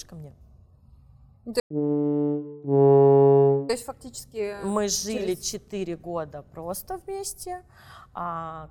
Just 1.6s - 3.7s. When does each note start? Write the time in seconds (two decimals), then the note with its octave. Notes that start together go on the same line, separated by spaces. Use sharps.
1.72 D3
2.67 C#3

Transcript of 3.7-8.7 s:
есть фактически... Мы жили через- 4 года просто вместе. А